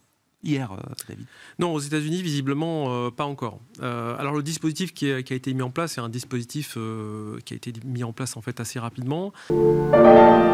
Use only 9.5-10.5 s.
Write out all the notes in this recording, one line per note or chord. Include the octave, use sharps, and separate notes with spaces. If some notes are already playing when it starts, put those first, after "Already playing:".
Already playing: D3 F3 A3
A#2 F3 A3 D5 F5
D#5 G5
F5 A5
D#5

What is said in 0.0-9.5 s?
hier, euh, David Non, aux États-Unis, visiblement, euh, pas encore. Euh, alors, le dispositif qui a, été mis en place, c'est un dispositif qui a été mis en place en fait assez rapidement.